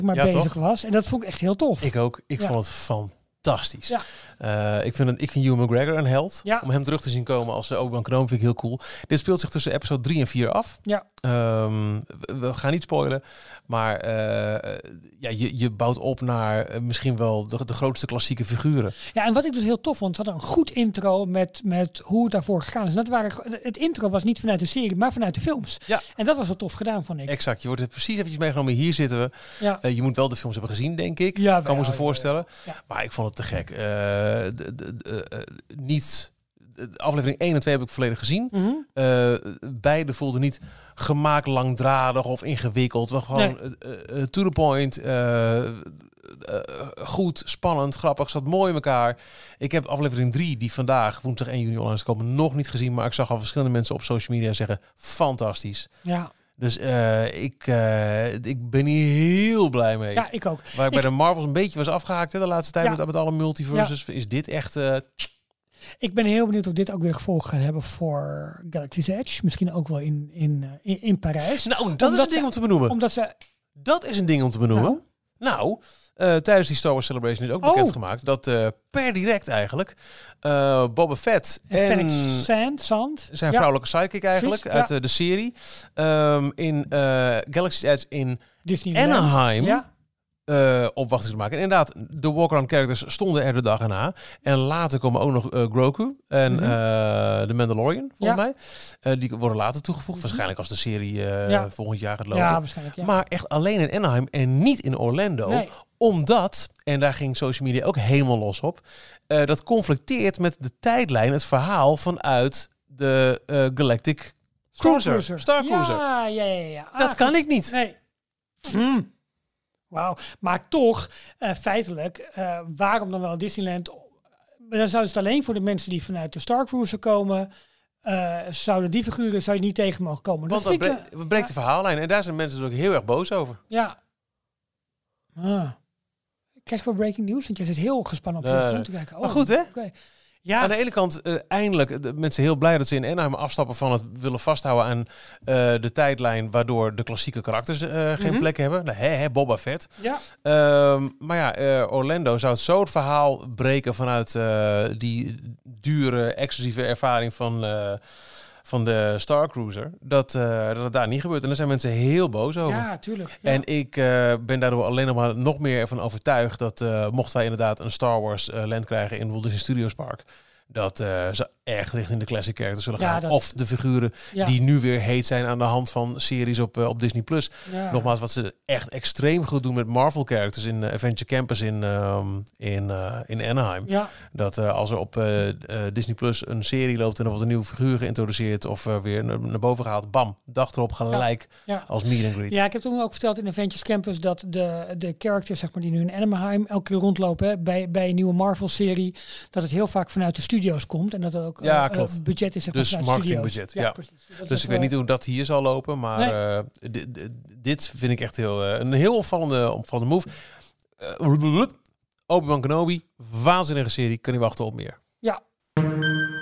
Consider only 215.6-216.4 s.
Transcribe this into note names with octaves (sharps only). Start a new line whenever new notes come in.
D#3
G6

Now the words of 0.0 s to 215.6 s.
maar Ja, bezig toch? was. En dat vond ik echt heel tof. Ik ook. Ik Ja. vond het fantastisch. Ja. Eh, ik, vind het, ik vind Hugh McGregor een held. Ja. Om hem terug te zien komen als uh, Obi-Wan Kenobi vind ik heel cool. Dit speelt zich tussen episode 3 en 4 af. Ja. Ehm, we, we gaan niet spoilen. Maar eh, ja, je, je bouwt op naar misschien wel de, de grootste klassieke figuren. Ja, en wat ik dus heel tof vond, ze hadden een goed intro met, met hoe het daarvoor gegaan is. En dat waren, het intro was niet vanuit de serie, maar vanuit de films. Ja. En dat was wel tof gedaan, vond ik. Exact. Je wordt er precies eventjes meegenomen. Hier zitten we. Ja. Je moet wel de films hebben gezien, denk ik. Ja, kan me ja, voorstellen. Maar ik vond het te gek. Eh, de, de, de, eh, niet. De aflevering 1 en 2 heb ik volledig gezien. Mhm. Eh, beide voelden niet gemaakt langdradig of ingewikkeld. Maar gewoon Nee. eh, eh, to the point. eh, eh, goed, spannend, grappig. Zat mooi in elkaar. Ik heb aflevering 3, die vandaag, woensdag 1 juni online is gekomen, nog niet gezien. Maar ik zag al verschillende mensen op social media zeggen, fantastisch. Ja. Dus eh, ik, eh, ik ben hier heel blij mee. ja, ik ook. Waar ik bij Ik- de Marvels een beetje was afgehaakt hè, de laatste tijd Ja. met, met alle multiverses, is dit echt... eh, Ik ben heel benieuwd of dit ook weer gevolgen gaat hebben voor Galaxy's Edge. Misschien ook wel in, in, in, in Parijs. Nou, dat is een ding ze- om te benoemen. Omdat ze... Dat is een ding om te benoemen. Nou, eh, tijdens die Star Wars Celebration is ook Oh. bekendgemaakt dat eh, per direct eigenlijk eh Boba Fett En Fennec Sand, Sand. zijn Ja. vrouwelijke sidekick eigenlijk Precies, uit de serie ehm, in Galaxy's Edge in Disneyland. Anaheim Ja. Eh opwachting te maken. En inderdaad, de walk-around characters stonden er de dag erna. En later komen ook nog eh, Grogu en Mhm. eh, de Mandalorian, volgens Ja. mij. Eh, die worden later toegevoegd. Waarschijnlijk als de serie eh, Ja. volgend jaar gaat lopen. ja, waarschijnlijk. Ja. Maar echt alleen in Anaheim en niet in Orlando. Nee. Omdat, en daar ging social media ook helemaal los op, eh, dat conflicteert met de tijdlijn, het verhaal vanuit de eh, Galactic Cruiser. Star Cruiser. Ja, ja, ja. ja. Ah, Dat kan ik niet. Nee. Hmm. Wauw. Maar toch, eh, feitelijk, eh, waarom dan wel Disneyland? Dan zouden het alleen voor de mensen die vanuit de Star Cruiser komen. eh, zouden die figuren zou je niet tegen mogen komen. Want dat ik breekt, de verhaallijn. En daar zijn mensen dus ook heel erg boos over. Ja. Ah. Krijg wel breaking news? Want jij zit heel gespannen op Nee, telefoon nee. te kijken. Oh, Maar goed, hè? oké. Ja, Aan de ene kant, eh, eindelijk, de mensen heel blij dat ze in Anaheim afstappen van het willen vasthouden aan eh, de tijdlijn, waardoor de klassieke karakters eh, geen Mhm. plek hebben. Nou, hè, hè, Boba Fett. ja. Ehm, maar ja, eh, Orlando zou het zo het verhaal breken vanuit eh, die dure, exclusieve ervaring van, eh, van de Star Cruiser, dat, eh, dat het daar niet gebeurt. En daar zijn mensen heel boos over. ja, tuurlijk. Ja. En ik eh, ben daardoor alleen nog maar nog meer ervan overtuigd dat eh, mochten wij inderdaad een Star Wars land krijgen in Walt Disney Studios Park, dat ze echt richting de classic characters zullen Ja, gaan. dat- Of de figuren ja. die nu weer heet zijn aan de hand van series op, eh, op Disney Plus. ja. Nogmaals, wat ze echt extreem goed doen met Marvel characters in eh, Adventure Campus in, ehm, in, eh, in Anaheim. Ja, Dat als er op Disney Plus een serie loopt en er wordt een nieuwe figuur geïntroduceerd of weer naar, naar boven gehaald, bam, dag erop gelijk ja. als meet and greet. Ja, ik heb toen ook verteld in Adventures Campus dat de, de characters zeg maar, die nu in Anaheim elke keer rondlopen hè, bij, bij een nieuwe Marvel-serie, dat het heel vaak vanuit de studio's komt en dat het ook Ja, eh, klopt. eh, budget is Dus marketingbudget, ja. precies. Dus is ik wel- weet niet hoe dat hier zal lopen, maar Nee. eh, di- di- dit vind ik echt heel, eh, een heel opvallende, opvallende move. Obi-Wan Kenobi, waanzinnige serie, kan niet wachten op meer. Ja,